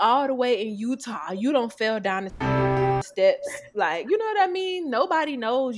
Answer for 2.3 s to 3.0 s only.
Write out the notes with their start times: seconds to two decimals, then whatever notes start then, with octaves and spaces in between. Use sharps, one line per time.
2.40 C2 C3 G3 A4
2.58 G4
2.77 G4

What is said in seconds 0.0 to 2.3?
all the way in Utah, you don't fell down the